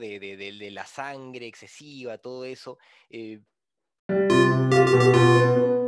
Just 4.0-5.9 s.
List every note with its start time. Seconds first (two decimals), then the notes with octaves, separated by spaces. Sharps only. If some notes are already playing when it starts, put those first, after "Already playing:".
4.09 G3
4.30 C3 F4
4.51 C3
4.72 F4 G4
4.86 G4
4.93 B2
5.00 G4
5.14 B2 F4
5.35 B3
5.55 B3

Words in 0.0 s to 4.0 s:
De, la sangre excesiva, todo eso, eh,